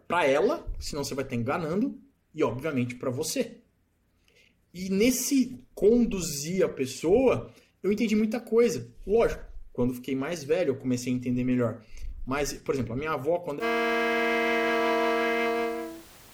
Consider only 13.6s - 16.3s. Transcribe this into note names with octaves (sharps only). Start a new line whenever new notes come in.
A#3 E4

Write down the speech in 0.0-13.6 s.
para ela, senão você vai estar enganando, e obviamente para você. E nesse conduzir a pessoa, eu entendi muita coisa. Lógico, quando fiquei mais velho, eu comecei a entender melhor. Mas, por exemplo, a minha avó, quando